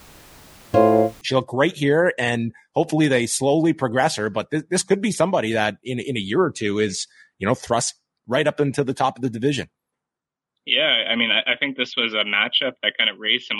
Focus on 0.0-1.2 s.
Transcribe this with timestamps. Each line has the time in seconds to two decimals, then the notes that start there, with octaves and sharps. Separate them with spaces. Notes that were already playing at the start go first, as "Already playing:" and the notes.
0.74 A2 F4 C5 C#5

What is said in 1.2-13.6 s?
she looked great here and hopefully they slowly progress her. But th- this could be somebody that in, in a year or two is, you know, thrust right up into the top of the division. Yeah, I mean, I, I think this was a matchup that kind of raised some